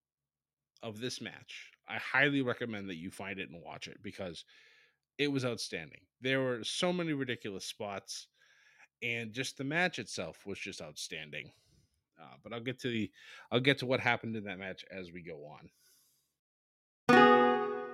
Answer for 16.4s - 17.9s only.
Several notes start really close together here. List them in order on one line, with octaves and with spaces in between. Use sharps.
B3 F#4 G#4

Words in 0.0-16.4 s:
of this match, I highly recommend that you find it and watch it because it was outstanding. There were so many ridiculous spots, and just the match itself was just outstanding. Uh, but I'll get to the I'll get to what happened in that match as we go on.